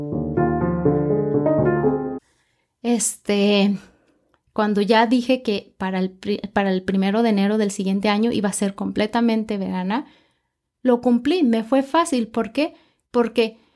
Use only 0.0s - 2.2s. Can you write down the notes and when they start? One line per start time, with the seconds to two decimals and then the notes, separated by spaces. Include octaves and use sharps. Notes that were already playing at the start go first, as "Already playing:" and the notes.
Already playing: D3
0.12 D#2
0.37 D#2 F4
0.61 F3
0.85 D3
1.10 G#3
1.34 D3
1.46 D#4
1.58 D2
1.65 F4
1.83 C4 G#4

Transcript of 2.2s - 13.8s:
Este, cuando ya dije que para el, para el primero de enero del siguiente año iba a ser completamente vegana, lo cumplí, me fue fácil. ¿Por qué? Porque